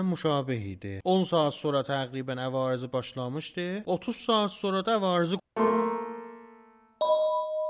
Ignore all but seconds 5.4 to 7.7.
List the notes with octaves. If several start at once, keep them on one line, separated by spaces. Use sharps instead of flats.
A3 A#3 C6
D#5 B5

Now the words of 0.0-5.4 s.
müşabeh idi. 10 saat sonra təqribən əvarızı başlamışdı. 30 saat sonra da əvarızı